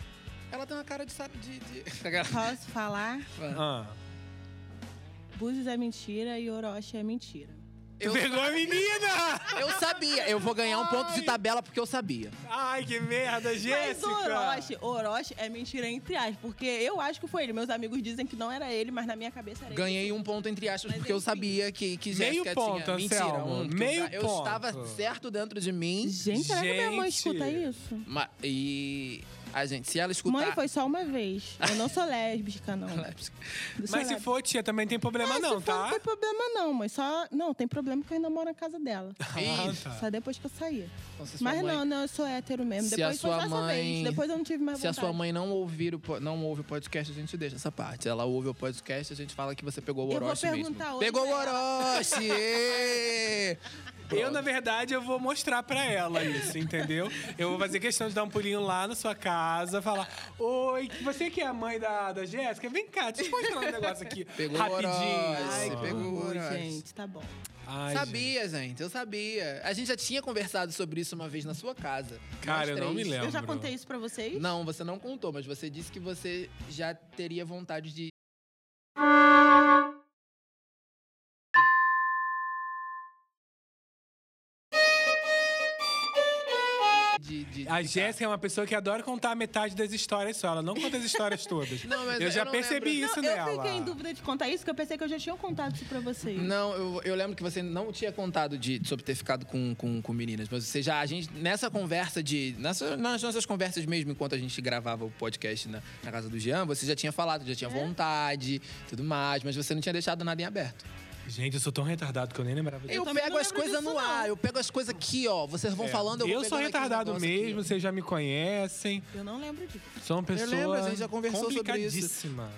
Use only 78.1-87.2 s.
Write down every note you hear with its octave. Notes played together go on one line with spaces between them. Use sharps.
D4 C#5
C6 A6
D#5
D#5
D6
D5
B4
G#4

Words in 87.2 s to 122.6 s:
de, de A. Jéssica é uma pessoa que adora contar metade das histórias só. Ela não conta as histórias todas. Não, mas eu eu já não percebi lembro. Isso não, nela. eu fiquei em dúvida de contar isso, porque eu pensei que eu já tinha contado isso pra vocês. Não, eu, eu lembro que você não tinha contado de, sobre ter ficado com, com, com meninas, mas você já, a gente, nessa conversa de. Nessa, nas nossas conversas mesmo, enquanto a gente gravava o podcast na, na casa do Jean, você já tinha falado, já É? tinha vontade, tudo mais, mas você não tinha deixado nada em aberto. Gente, eu sou tão retardado que eu nem lembrava disso. Eu, também pego as coisas no ar, não. eu pego as coisas aqui, ó. Vocês vão É. falando, eu vou Eu sou aqui retardado aqui, mesmo, ó. vocês já me conhecem. Eu não lembro disso. Sou uma pessoa lembro, a gente já conversou sobre isso.